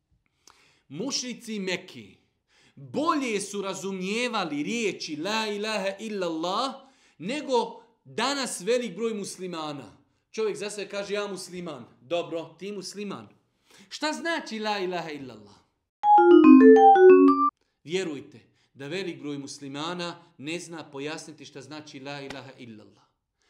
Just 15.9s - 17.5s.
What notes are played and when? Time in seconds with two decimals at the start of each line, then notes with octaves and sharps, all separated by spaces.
16.03 G#5
16.18 F4
16.31 D#4
16.44 C4
16.61 A4
16.76 G5
16.95 F#4
17.10 C#4
17.28 D6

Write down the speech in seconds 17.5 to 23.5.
Vjerujte da velik broj muslimana ne zna pojasniti šta znači la ilaha illallah.